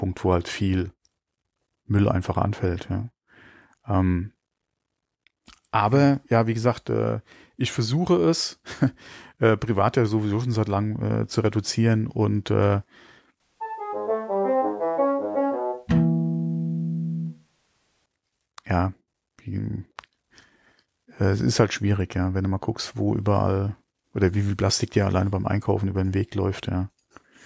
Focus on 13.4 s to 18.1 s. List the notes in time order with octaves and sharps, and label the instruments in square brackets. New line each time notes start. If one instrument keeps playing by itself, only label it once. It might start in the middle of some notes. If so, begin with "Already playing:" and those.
[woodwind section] A5
G#4
G#2
A3
G3
C4
G#2
E3
C#4
G#2
C#4
B2
[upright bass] E3 A#3